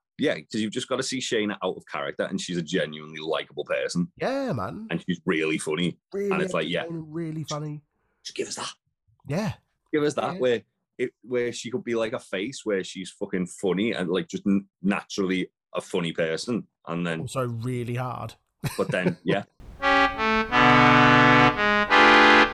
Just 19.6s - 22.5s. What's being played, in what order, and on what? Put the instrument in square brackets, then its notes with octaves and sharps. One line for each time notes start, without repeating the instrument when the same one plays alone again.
[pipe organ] C#4 G4
A3
B2 D3 B3
G#3
A3 D4 F4 G4 G#4 B4